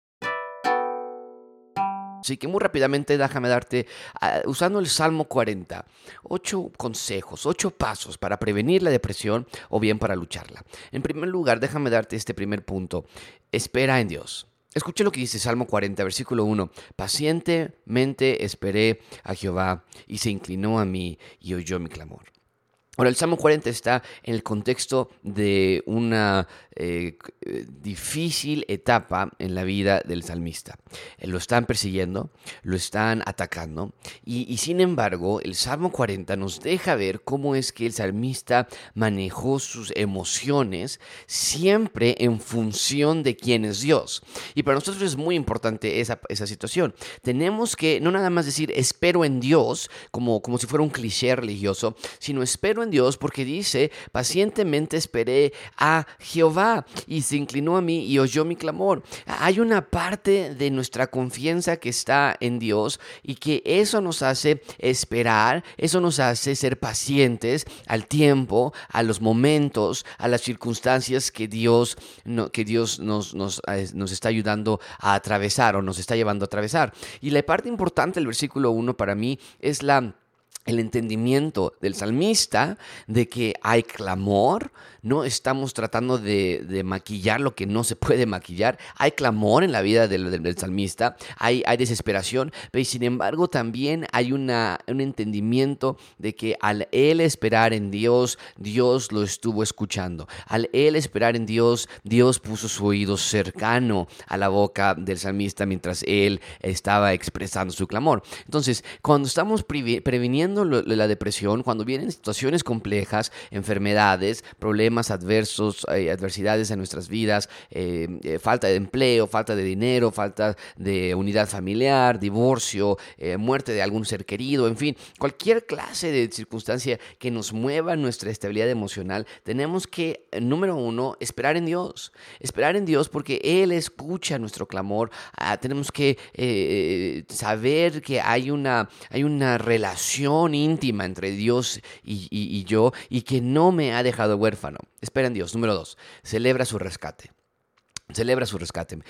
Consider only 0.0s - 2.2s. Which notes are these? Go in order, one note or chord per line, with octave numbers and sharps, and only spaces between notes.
B4 D5 E5
B3 F#4 A4 F#5 G5
G3